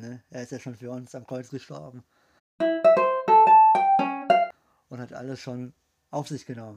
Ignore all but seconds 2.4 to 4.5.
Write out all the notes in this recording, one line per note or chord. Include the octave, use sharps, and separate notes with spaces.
E4
E5
C5
A4
A5
G5
C#4
F5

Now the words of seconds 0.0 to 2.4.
Ne? Er ist ja schon für uns am Kreuz gestorben